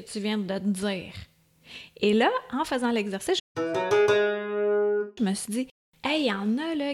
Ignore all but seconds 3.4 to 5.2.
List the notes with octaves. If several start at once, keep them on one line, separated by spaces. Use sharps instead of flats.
E3
F#3
G#3
G#3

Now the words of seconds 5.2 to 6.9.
je me suis dit, Hey, il y en a là,